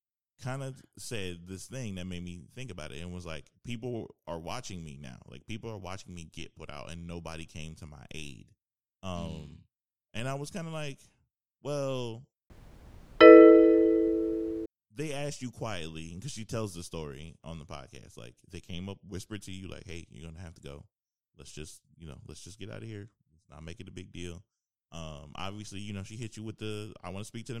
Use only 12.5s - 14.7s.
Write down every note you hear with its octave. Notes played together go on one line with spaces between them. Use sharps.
E4 A4 B4 D#5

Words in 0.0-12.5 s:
kind of said this thing that made me think about it and was like, people are watching me now. Like people are watching me get put out and nobody came to my aid. Um, mm. and I was kind of like, well,